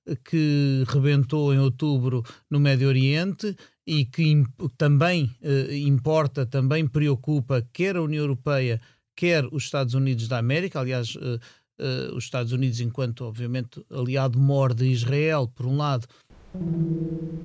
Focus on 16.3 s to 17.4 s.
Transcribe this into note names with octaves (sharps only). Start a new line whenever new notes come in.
F#3
E3
D#3
E3
D#3